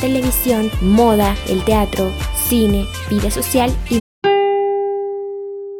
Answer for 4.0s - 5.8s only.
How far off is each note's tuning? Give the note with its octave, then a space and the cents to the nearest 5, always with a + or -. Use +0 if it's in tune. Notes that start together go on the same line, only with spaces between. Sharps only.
G4 +35